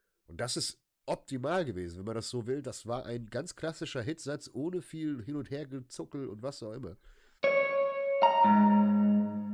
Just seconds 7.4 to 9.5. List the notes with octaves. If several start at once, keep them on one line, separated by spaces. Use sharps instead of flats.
C#5
A#5
G#2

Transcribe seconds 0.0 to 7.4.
Und das ist optimal gewesen, wenn man das so will. Das war ein ganz klassischer Hitsatz ohne viel Hin- und Hergezuckel und was auch immer.